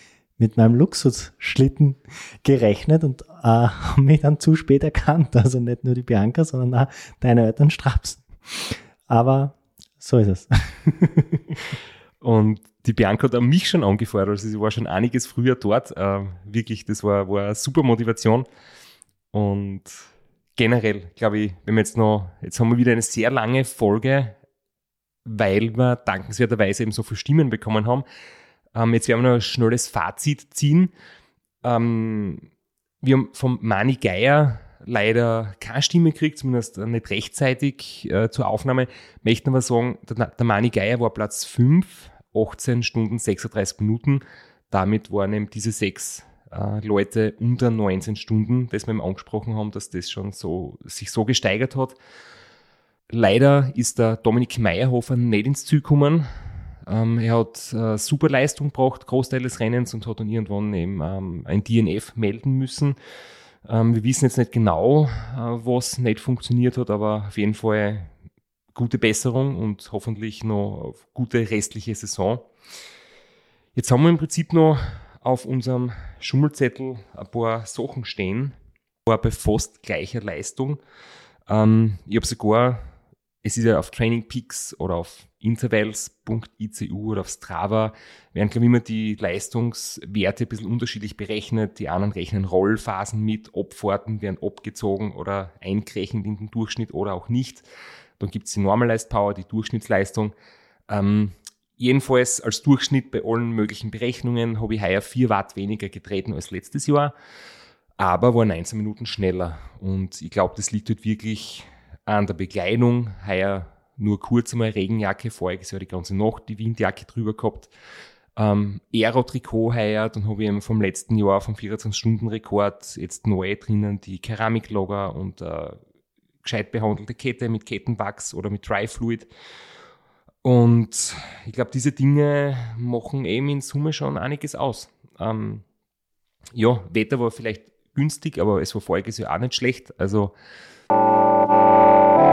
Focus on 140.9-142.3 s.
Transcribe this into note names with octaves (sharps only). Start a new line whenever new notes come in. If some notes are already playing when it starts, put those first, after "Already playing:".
Already playing: A2 G3 D4
A2 G3 D4
D3 F#3 C4 E4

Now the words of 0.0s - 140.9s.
mit meinem Luxusschlitten gerechnet und äh, mich dann zu spät erkannt. Also nicht nur die Bianca, sondern auch deine Eltern strapsen. Aber so ist es. und die Bianca hat mich schon angefeuert, also sie war schon einiges früher dort. Äh, wirklich, das war, war eine super Motivation. Und generell, glaube ich, wenn wir jetzt noch, jetzt haben wir wieder eine sehr lange Folge, weil wir dankenswerterweise eben so viele Stimmen bekommen haben. Ähm, jetzt werden wir noch ein schnelles Fazit ziehen. Ähm, wir haben vom Mani Geier leider keine Stimme gekriegt, zumindest nicht rechtzeitig äh, zur Aufnahme. Möchten aber sagen, der, der Mani Geier war Platz 5, 18 Stunden 36 Minuten. Damit waren eben diese sechs äh, Leute unter 19 Stunden, das wir ihm angesprochen haben, dass das schon so, sich so gesteigert hat. Leider ist der Dominik Meyerhofer nicht ins Ziel gekommen. Ähm, er hat äh, super Leistung gebracht, Großteil des Rennens und hat dann irgendwann eben ähm, ein DNF melden müssen. Ähm, wir wissen jetzt nicht genau, äh, was nicht funktioniert hat, aber auf jeden Fall gute Besserung und hoffentlich noch gute restliche Saison. Jetzt haben wir im Prinzip noch auf unserem Schummelzettel ein paar Sachen stehen, war bei fast gleicher Leistung. Ähm, ich habe sogar es ist ja auf Training Peaks oder auf intervals.icu oder auf Strava werden, glaube ich, immer die Leistungswerte ein bisschen unterschiedlich berechnet. Die anderen rechnen Rollphasen mit, Abfahrten werden abgezogen oder eingerechnet in den Durchschnitt oder auch nicht. Dann gibt es die Normalized Power, die Durchschnittsleistung. Ähm, jedenfalls als Durchschnitt bei allen möglichen Berechnungen habe ich heuer 4 Watt weniger getreten als letztes Jahr, aber war 19 Minuten schneller. Und ich glaube, das liegt halt wirklich an der Bekleidung. Heuer nur kurz einmal Regenjacke, voriges Jahr die ganze Nacht die Windjacke drüber gehabt. Ähm, Aero-Trikot heuer, dann habe ich eben vom letzten Jahr vom 24-Stunden-Rekord jetzt neu drinnen die Keramiklogger und äh, gescheit behandelte Kette mit Kettenwachs oder mit Dry Fluid. Und ich glaube, diese Dinge machen eben in Summe schon einiges aus. Ähm, ja, Wetter war vielleicht günstig, aber es war voriges Jahr auch nicht schlecht. Also